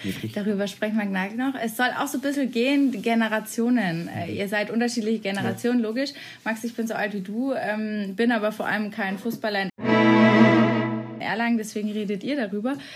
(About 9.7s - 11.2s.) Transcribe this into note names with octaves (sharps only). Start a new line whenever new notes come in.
B2 A3 E4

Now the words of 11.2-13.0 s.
Erlangen, deswegen redet ihr darüber.